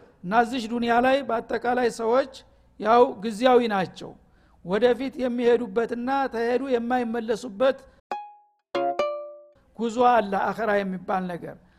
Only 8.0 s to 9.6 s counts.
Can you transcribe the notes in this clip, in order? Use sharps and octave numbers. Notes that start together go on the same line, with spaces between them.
G#5
C#3 F4 F5
D5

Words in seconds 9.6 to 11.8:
ጉዞ አለ አኸራ የሚባል ነገር።